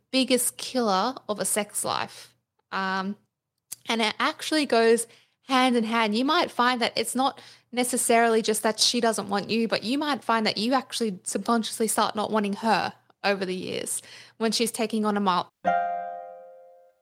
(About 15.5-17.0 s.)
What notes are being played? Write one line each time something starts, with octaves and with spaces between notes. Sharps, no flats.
C5 D#5 F5 G5